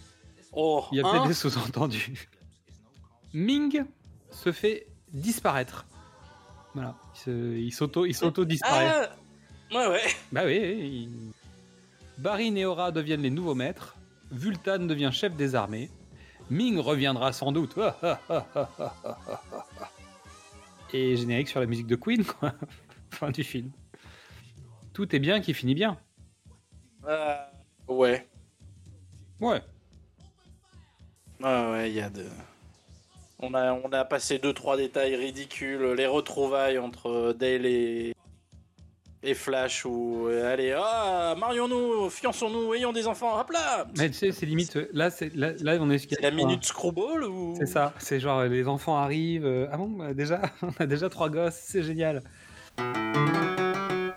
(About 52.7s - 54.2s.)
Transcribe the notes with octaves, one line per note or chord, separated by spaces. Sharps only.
B2
A2
D3
E3
G3
F#3
F#3
G3
F#3